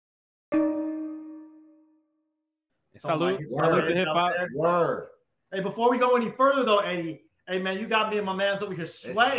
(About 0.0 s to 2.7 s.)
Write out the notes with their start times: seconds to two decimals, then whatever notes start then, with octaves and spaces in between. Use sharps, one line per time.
0.52 D#4 D5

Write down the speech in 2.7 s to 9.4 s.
salute, Oh, salute to hip hop. Word. Hey, before we go any further though, Eddie. Hey man, you got me and my man's over here sweating.